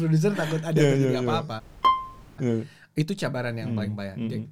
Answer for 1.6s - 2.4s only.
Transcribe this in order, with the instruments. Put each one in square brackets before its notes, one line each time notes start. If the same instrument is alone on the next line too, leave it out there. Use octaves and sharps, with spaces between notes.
[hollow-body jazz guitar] C6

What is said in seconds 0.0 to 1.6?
produser takut ada Ya, terjadi ya, ya, apa-apa.